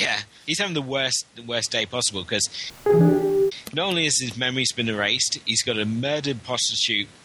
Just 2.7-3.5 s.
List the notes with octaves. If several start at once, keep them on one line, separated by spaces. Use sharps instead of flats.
G#4
E3
D4
G4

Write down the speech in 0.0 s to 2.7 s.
Yeah, he's having the worst, the worst day possible because